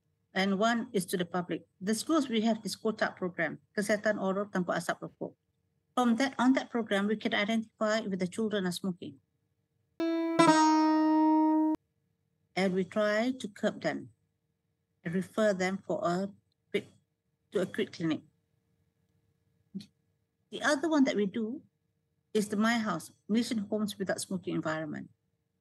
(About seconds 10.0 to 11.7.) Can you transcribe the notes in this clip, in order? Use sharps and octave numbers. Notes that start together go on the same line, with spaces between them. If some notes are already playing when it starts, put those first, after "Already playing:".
Already playing: E4
E4
D#4